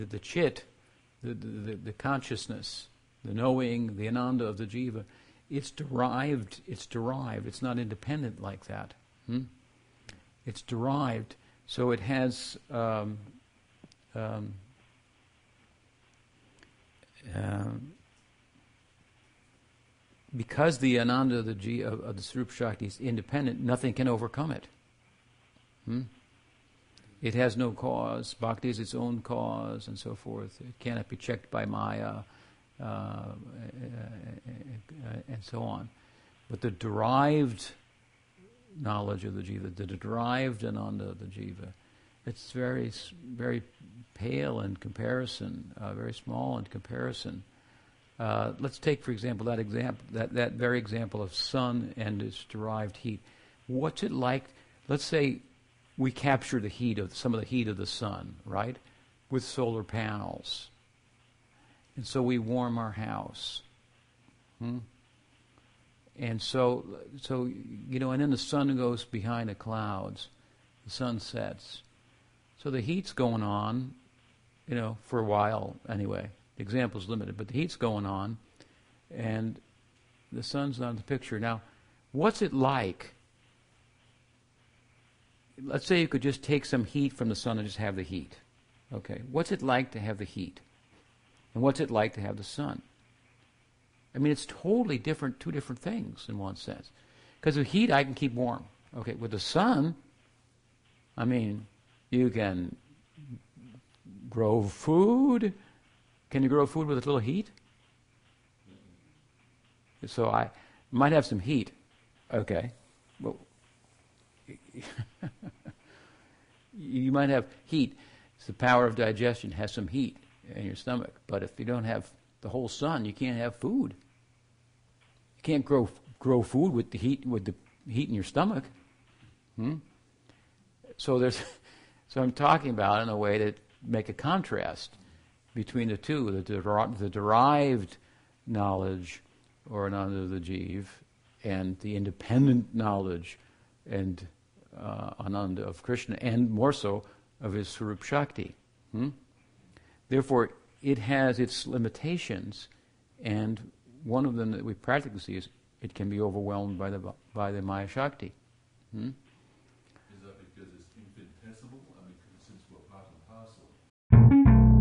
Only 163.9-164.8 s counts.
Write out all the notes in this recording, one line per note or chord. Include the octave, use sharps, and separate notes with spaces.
F1 A#2 A3
C#4
B1 A3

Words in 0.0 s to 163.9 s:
the chit, the, the, the consciousness, the knowing, the ananda of the jiva, it's derived. It's derived. It's not independent like that. Hmm? It's derived, so it has. Um, um, um, because the ananda of the, G, of, of the Swarup Shakti is independent, nothing can overcome it. Hmm? It has no cause. Bhakti is its own cause, and so forth. It cannot be checked by Maya, uh, and so on. But the derived knowledge of the jiva, the derived ananda of the jiva, it's very, very pale in comparison, uh, very small in comparison. Uh, let's take, for example, that example, that, that very example of sun and its derived heat. What's it like? Let's say we capture the heat of some of the heat of the sun, right, with solar panels, and so we warm our house. Hmm? And so, so you know, and then the sun goes behind the clouds, the sun sets. So the heat's going on, you know, for a while anyway. The example's limited, but the heat's going on, and the sun's not in the picture. Now, what's it like? Let's say you could just take some heat from the sun and just have the heat. Okay, what's it like to have the heat? And what's it like to have the sun? I mean, it's totally different, two different things in one sense. Because with heat, I can keep warm. Okay, with the sun, I mean, you can grow food. Can you grow food with a little heat? So I might have some heat. Okay. Well, you might have heat. It's the power of digestion has some heat in your stomach. But if you don't have the whole sun, you can't have food. You can't grow grow food with the heat with the heat in your stomach. Hmm? So there's so I'm talking about in a way to make a contrast between the two, the, der- the derived knowledge or ananda the jiv and the independent knowledge and uh, ananda of Krishna and more so of his Swarup Shakti. Hmm? Therefore, it has its limitations, and one of them that we practically see is it can be overwhelmed by the by the Maya Shakti. Hmm? Is that because it's infinitesimal? I mean, since we're part and parcel.